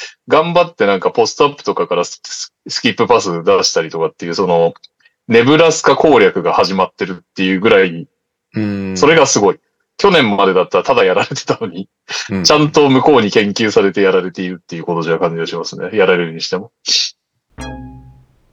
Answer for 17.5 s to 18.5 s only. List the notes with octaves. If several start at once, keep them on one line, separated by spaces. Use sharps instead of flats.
B1 C3 G#5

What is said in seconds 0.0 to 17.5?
頑張ってなんかポストアップとかからススキップパス出したりとかっていうその、ネブラスカ攻略が始まってるっていうぐらい、うん。それがすごい。去年までだったらただやられてたのに、うん、ちゃんと向こうに研究されてやられているっていうことじゃ感じがしますね。やられるにしても。